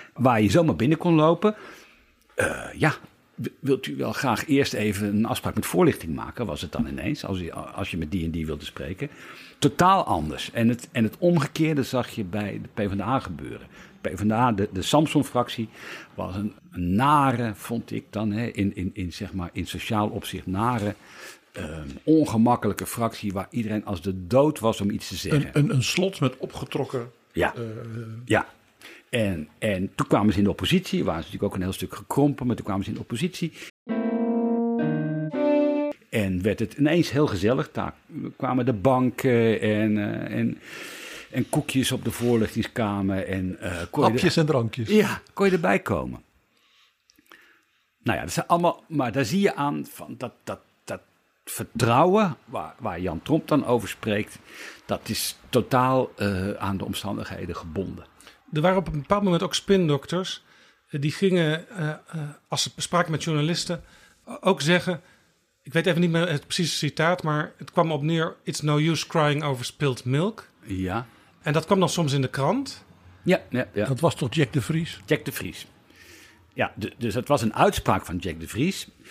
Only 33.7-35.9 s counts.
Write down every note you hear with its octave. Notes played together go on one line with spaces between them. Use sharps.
A3 A#3 C4 E4
D#3 D4 D#4
C4 D4 F#4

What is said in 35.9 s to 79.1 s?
en werd het ineens heel gezellig. Daar kwamen de banken en, eh, en, en koekjes op de voorlichtingskamer en eh er- Hapjes en drankjes. ja, kon je erbij komen. Nou ja, dat zijn allemaal, maar daar zie je aan van dat, dat vertrouwen waar, waar Jan Tromp dan over spreekt, dat is totaal eh, aan de omstandigheden gebonden. Er waren op een bepaald moment ook spindokters. eh, Die gingen, eh, eh, als ze spraken met journalisten, ook zeggen... Ik weet even niet meer het precieze citaat, maar het kwam op neer... It's no use crying over spilled milk. Ja, En dat kwam dan soms in de krant. ja, ja. ja. Dat was toch Jack de Vries? Jack de Vries. Ja, dus het was een uitspraak van Jack de Vries,